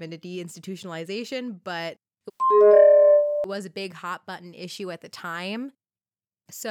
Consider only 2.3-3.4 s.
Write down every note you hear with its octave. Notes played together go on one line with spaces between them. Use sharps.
C6
G#4
D#5
D5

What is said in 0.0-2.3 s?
into deinstitutionalization, but it